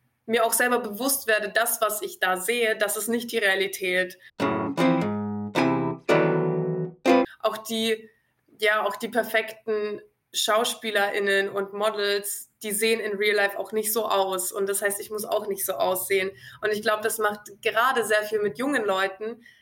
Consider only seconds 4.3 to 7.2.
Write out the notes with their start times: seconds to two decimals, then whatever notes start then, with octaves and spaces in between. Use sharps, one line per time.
4.40 F#2 A2 C#3
4.77 E3 F3 C4 E4
5.01 G#2
5.55 E2 C3 E4 A#4 G#5
6.09 D#3 E3 F#3 B3 A4 D5
7.06 C4 F4 B4